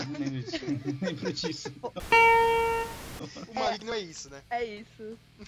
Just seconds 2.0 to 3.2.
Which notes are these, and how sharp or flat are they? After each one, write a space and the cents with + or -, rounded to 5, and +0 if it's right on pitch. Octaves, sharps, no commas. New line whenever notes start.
A#4 -30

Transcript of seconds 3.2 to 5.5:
O maligno é isso, né? É isso.